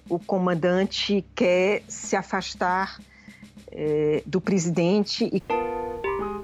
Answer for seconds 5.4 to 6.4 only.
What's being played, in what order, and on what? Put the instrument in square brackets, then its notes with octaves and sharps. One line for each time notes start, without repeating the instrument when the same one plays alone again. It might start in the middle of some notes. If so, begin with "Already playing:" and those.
[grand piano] B3 F4 [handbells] A#4 A5
[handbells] G4 [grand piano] A#5 B5 D6
[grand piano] G#3 G#5 D#6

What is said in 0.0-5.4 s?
o comandante quer se afastar é, do presidente e